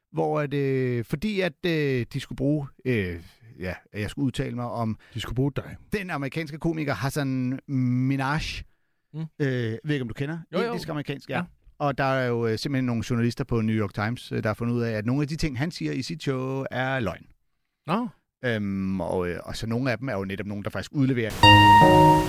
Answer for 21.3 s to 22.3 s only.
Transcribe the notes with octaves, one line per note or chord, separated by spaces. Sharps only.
G#2 A#5
D#3 F#3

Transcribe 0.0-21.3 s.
hvor at, øh, fordi at øh, de skulle bruge, øh, ja, at jeg skulle udtale mig om De skulle bruge dig. den amerikanske komiker Hassan Minaj. Mm. Øh, ved ikke, om du kender? Jo, jo. Indisk-amerikansk, ja. Ja. Og der er jo øh, simpelthen nogle journalister på New York Times, øh, der har fundet ud af, at nogle af de ting, han siger i sit show, er løgn. Nå, Øhm, og, øh, og så nogle af dem er jo netop nogen, der faktisk udleverer